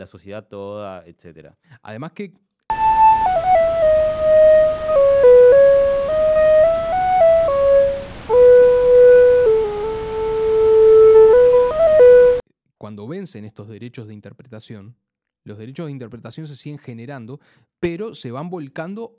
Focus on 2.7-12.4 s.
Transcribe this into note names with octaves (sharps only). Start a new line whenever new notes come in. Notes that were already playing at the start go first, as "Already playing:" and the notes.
Already playing: A5
F#5
E5
F#5
E5
D#5
D#5
C#5
B4
C#5
D#5
D#5
E5
F#5
E5
C#5
A4
B4
A4
G#4
A4
A4
A4
B4
B4
D#5
E5
D#5
B4